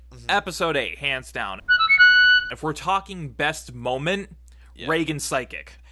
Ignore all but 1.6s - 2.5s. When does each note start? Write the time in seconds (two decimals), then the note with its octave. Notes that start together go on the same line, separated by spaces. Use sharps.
1.69 F#6
1.79 E6
1.89 C#7
1.99 F#6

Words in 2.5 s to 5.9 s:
If we're talking best moment, Reigen psychic.